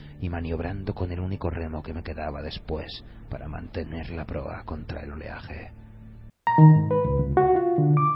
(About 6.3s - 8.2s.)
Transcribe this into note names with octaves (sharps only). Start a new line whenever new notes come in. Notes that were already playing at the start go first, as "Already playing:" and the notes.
A#5
D#3
G#2
B4
C#2
C#2
F#4
F4
D3
D6